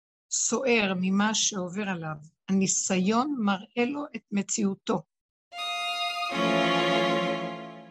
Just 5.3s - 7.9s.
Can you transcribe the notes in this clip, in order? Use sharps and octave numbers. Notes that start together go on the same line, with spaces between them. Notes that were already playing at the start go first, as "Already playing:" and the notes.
F5 D#6
E3 F3 A3 C#4 F4 C#5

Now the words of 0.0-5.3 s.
סוער ממה שעובר עליו. הניסיון מראה לו את מציאותו.